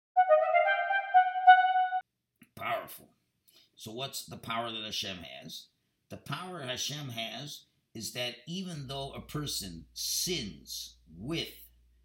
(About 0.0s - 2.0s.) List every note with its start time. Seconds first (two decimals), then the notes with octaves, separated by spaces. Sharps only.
0.16 F#5
0.28 D#5
0.40 E5
0.52 F5
0.64 G5
0.89 G5
1.13 F#5
1.45 F#5
1.62 F#5